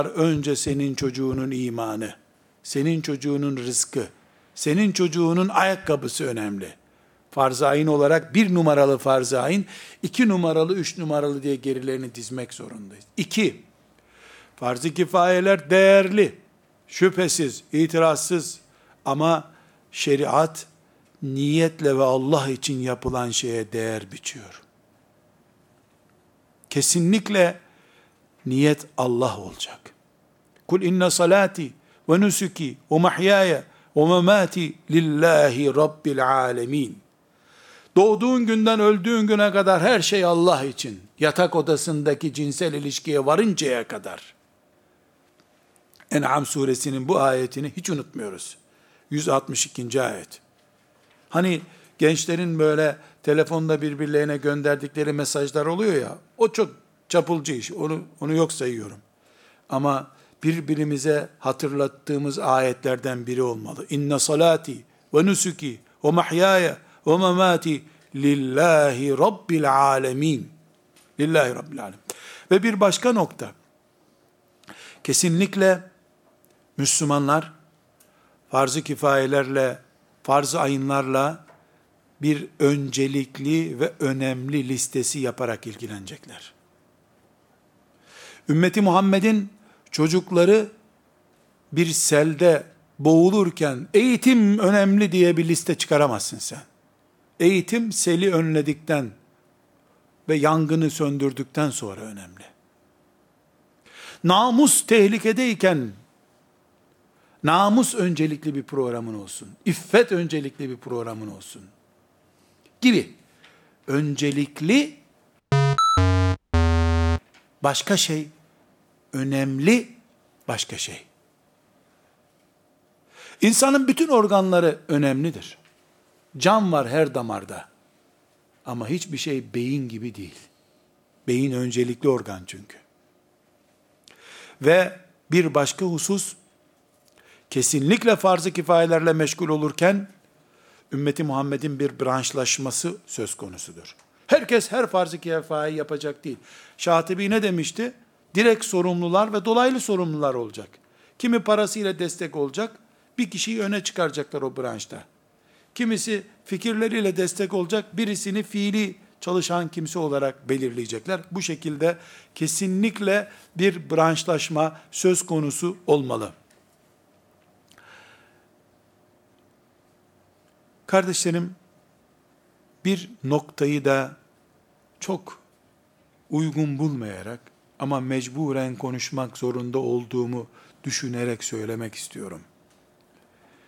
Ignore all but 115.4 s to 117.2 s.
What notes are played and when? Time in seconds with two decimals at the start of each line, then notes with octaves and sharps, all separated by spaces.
115.52 C#3
115.78 E6
115.97 F#2
116.54 E2